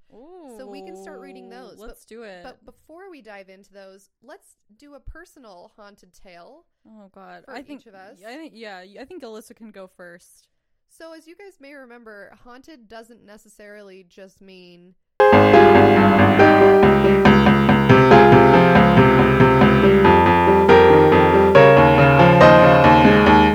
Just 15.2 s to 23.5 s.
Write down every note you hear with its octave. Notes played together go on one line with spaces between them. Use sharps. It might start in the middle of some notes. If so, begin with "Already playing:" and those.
Already playing: G#4 C5
G#1
G3 F4 G#4
G#1
G2
G#1
G3 D#4 G4
G3
C#2
G3
C#2
C#2
C#2
C3
C#2 F4 G#4
C3
F3
C#2
C3
C#2
C3
C#2
G3
F2
F2
G3
F2 G4 A#4
D#3
F2
G3
C#3 A#4 C#5
D#2
C#3
F3
D#2 C5 D#5
C#3
D#2
G#3
D#2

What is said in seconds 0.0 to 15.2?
So we can start reading those. Let's But- do it. But before we dive into those, let's do a personal haunted tale. oh god. for I think of us. I think yeah, I think Alyssa can go first. So, as you guys may remember, haunted doesn't necessarily just mean